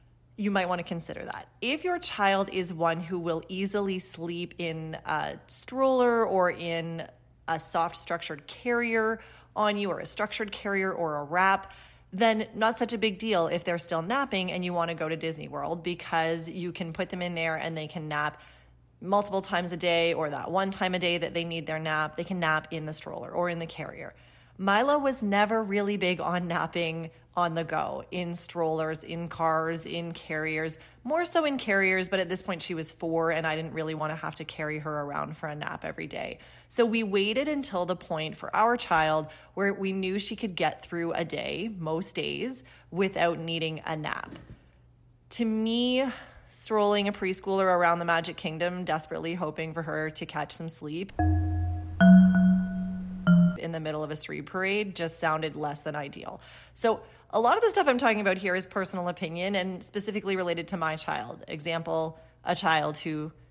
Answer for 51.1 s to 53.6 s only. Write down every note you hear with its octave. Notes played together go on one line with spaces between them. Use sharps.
F2
F#3
F#3
F3